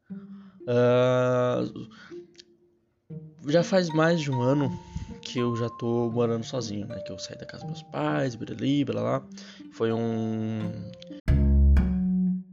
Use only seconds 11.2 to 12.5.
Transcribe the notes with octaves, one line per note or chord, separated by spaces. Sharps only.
C#2
F#3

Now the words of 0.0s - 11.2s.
Uh, já faz mais de um ano que eu já tô morando sozinho, né? Que eu saí da casa dos meus pais, blá blá lá. Foi um,